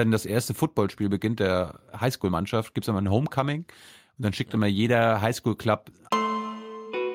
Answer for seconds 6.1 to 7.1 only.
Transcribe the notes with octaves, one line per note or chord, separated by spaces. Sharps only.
A3 C6
F#4 B4